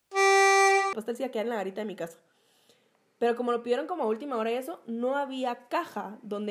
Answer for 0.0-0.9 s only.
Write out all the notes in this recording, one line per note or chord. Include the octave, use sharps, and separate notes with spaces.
G4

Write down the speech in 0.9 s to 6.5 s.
pastel se iba a quedar en la garita de mi casa. Pero como lo pidieron como a última hora y eso, no había caja donde